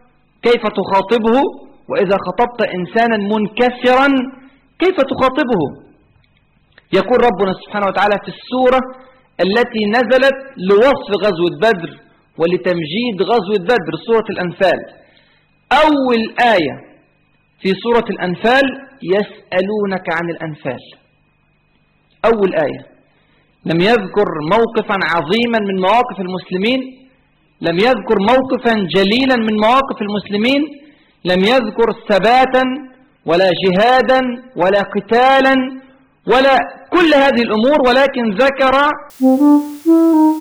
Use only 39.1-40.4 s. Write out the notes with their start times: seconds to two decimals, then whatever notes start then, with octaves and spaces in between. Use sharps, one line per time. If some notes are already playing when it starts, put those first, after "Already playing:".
39.20 C4
39.39 D4
39.86 E4
40.13 D#4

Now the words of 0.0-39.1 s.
كيف تخاطبه؟ وإذا خطبت إنسانا منكسرا كيف تخاطبه؟ يقول ربنا سبحانه وتعالى في السورة التي نزلت لوصف غزوة بدر ولتمجيد غزوة بدر سورة الأنفال. أول آية في سورة الأنفال يسألونك عن الأنفال. أول آية لم يذكر موقفا عظيما من مواقف المسلمين لم يذكر موقفا جليلا من مواقف المسلمين لم يذكر ثباتا ولا جهادا ولا قتالا ولا كل هذه الأمور ولكن ذكر